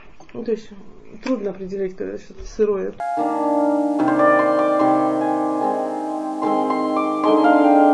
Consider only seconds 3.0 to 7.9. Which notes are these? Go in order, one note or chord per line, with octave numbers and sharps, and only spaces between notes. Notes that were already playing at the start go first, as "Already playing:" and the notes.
Already playing: F5 G#5
D#3 A#3 D4
C3 D#3 G3
C5
D5
C6
D6
C3 D#3 G3 C6
G#5
D#3 G#3 C4
D#3 G#3 C4 C6
C6
D6
D3 G#3 D#4 C6
F5
G5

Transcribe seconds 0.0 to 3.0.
ну то есть трудно определить, когда что-то сырое